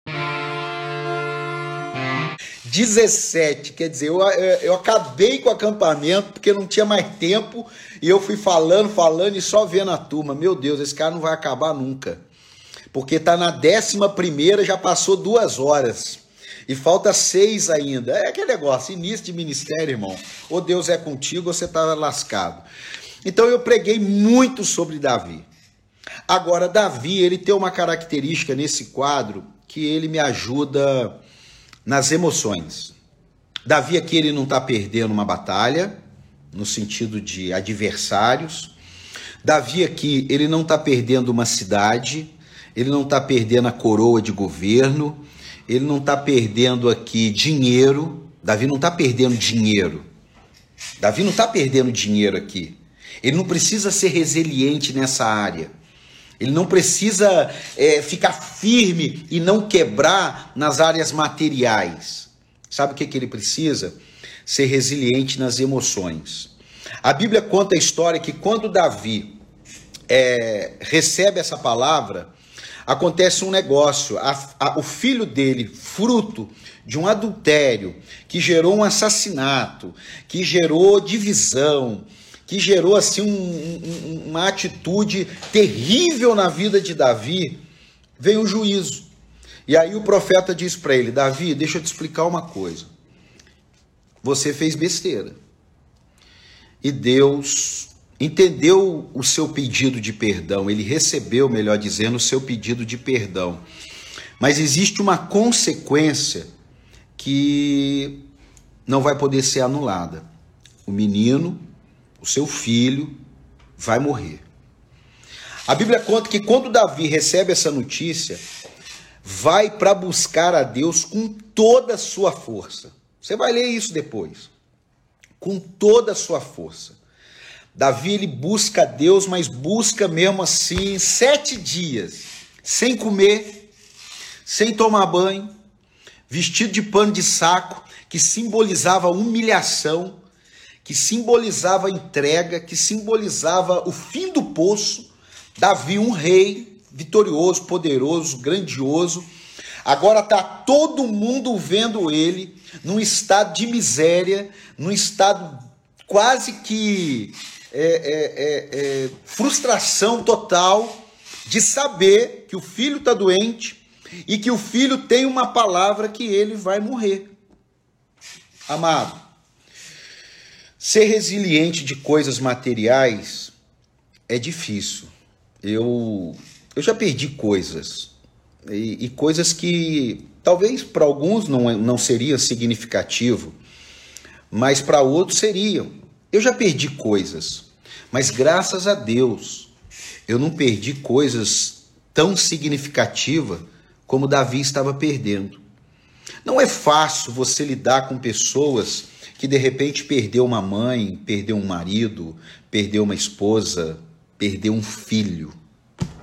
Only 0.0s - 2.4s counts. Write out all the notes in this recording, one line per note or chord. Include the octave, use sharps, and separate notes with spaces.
D#3
D3 F4
F4
C3 G4
D#3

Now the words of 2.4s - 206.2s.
17, quer dizer, eu, eu acabei com o acampamento porque não tinha mais tempo e eu fui falando, falando e só vendo a turma. Meu Deus, esse cara não vai acabar nunca. Porque tá na décima primeira, já passou duas horas. E falta seis ainda. É aquele negócio, início de ministério, irmão. Ou Deus é contigo ou você está lascado. Então eu preguei muito sobre Davi. Agora, Davi, ele tem uma característica nesse quadro que ele me ajuda nas emoções. Davi aqui ele não está perdendo uma batalha, no sentido de adversários. Davi aqui ele não está perdendo uma cidade, ele não está perdendo a coroa de governo, ele não está perdendo aqui dinheiro. Davi não está perdendo dinheiro. Davi não está perdendo dinheiro aqui. Ele não precisa ser resiliente nessa área. Ele não precisa é, ficar firme e não quebrar nas áreas materiais. Sabe o que, que ele precisa? Ser resiliente nas emoções. A Bíblia conta a história que quando Davi é, recebe essa palavra, acontece um negócio. A, a, o filho dele, fruto de um adultério, que gerou um assassinato, que gerou divisão, que gerou assim um, um, uma atitude terrível na vida de Davi, veio o juízo. E aí o profeta diz para ele: Davi, deixa eu te explicar uma coisa. Você fez besteira. E Deus entendeu o seu pedido de perdão, ele recebeu, melhor dizendo, o seu pedido de perdão. Mas existe uma consequência que não vai poder ser anulada. O menino, o seu filho, vai morrer. A Bíblia conta que quando Davi recebe essa notícia, vai para buscar a Deus com toda a sua força. Você vai ler isso depois. Com toda a sua força. Davi ele busca Deus, mas busca mesmo assim sete dias, sem comer, sem tomar banho, vestido de pano de saco, que simbolizava humilhação, que simbolizava entrega, que simbolizava o fim do poço. Davi, um rei vitorioso, poderoso, grandioso. Agora está todo mundo vendo ele num estado de miséria, num estado quase que é, é, é, é, frustração total de saber que o filho está doente e que o filho tem uma palavra que ele vai morrer. Amado, ser resiliente de coisas materiais é difícil. Eu, eu já perdi coisas e, e coisas que talvez para alguns não, não seria significativo, mas para outros seriam. Eu já perdi coisas, mas graças a Deus eu não perdi coisas tão significativas como Davi estava perdendo. Não é fácil você lidar com pessoas que de repente perdeu uma mãe, perdeu um marido, perdeu uma esposa, perdeu um filho.